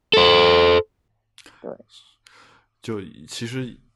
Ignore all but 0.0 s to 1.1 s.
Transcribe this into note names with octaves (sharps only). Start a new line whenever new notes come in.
A4 C5